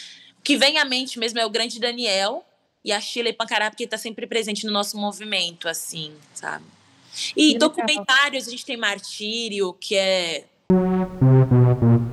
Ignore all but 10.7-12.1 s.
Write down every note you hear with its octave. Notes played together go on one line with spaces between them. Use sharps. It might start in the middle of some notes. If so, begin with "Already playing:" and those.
Already playing: F#3
C3
B2
A#2